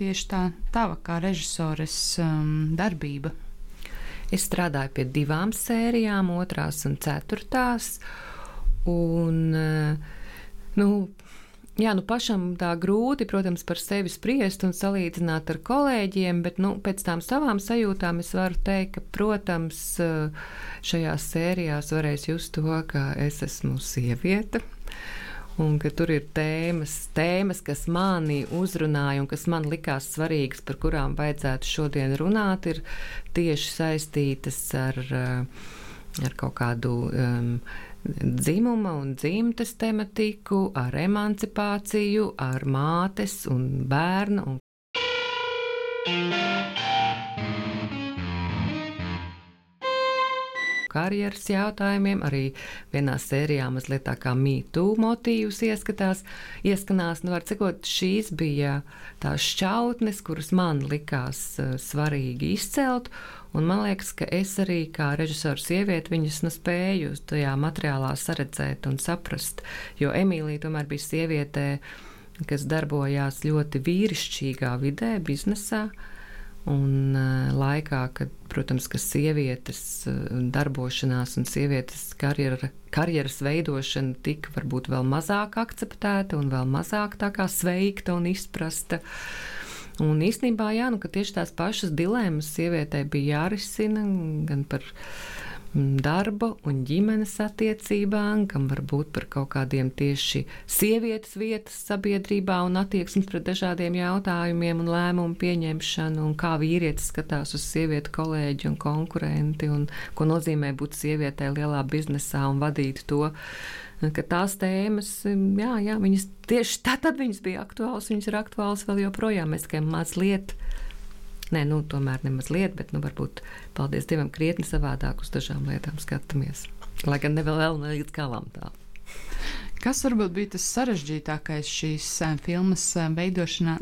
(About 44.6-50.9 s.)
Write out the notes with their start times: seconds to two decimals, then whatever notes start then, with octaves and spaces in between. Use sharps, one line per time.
44.96 A#4 B4
46.07 F3
46.31 G3 F4
46.77 A#2 G5
47.38 A2 G#3
47.92 C#4
48.18 F2
48.48 E2 G#2
48.68 D4 D#4
48.99 F2
49.83 C5
50.56 B6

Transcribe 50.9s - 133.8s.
karjeras jautājumiem. Arī vienā sērijā mazliet tā kā mītū motīvus ieskatās, ieskanās. Nu, var cikot, šīs bija tās šķautnes, kuras man likās uh, svarīgi izcelt. Un man liekas, ka es arī kā režisors sieviete viņas nu spēju tajā materiālā saredzēt un saprast, jo Emīlija tomēr bija sieviete kas darbojās ļoti vīrišķīgā vidē, biznesā. Un uh, laikā, kad, protams, ka sievietes uh, darbošanās un sievietes karjera, karjeras veidošana tika varbūt vēl mazāk akceptēta un vēl mazāk tā kā sveikta un izprasta. Un īstenībā, jā, nu, tieši tās pašas dilemmas sievietei bija jārisina gan par darba un ģimenes attiecībām, kam var būt par kaut kādiem tieši sievietes vietas sabiedrībā un attieksmes pret dažādiem jautājumiem un lēmumu pieņemšanu, un kā vīrietis skatās uz sievieti kolēģi un konkurenti, un ko nozīmē būt sievietei lielā biznesā un vadīt to. Ka tās tēmas, jā, jā, viņas tieši tad, tad viņas bija aktuālas, viņas ir aktuālas vēl joprojām. Mēs tikai mazliet Nē, nu, tomēr ne mazliet, bet nu, varbūt, paldies Dievam, krietni savādāk uz dažām lietām skatāmies. Lai gan ne vēl ne līdz galam tā. Kas varbūt bija tas sarežģītākais šīs eh, filmas eh, veidošanā,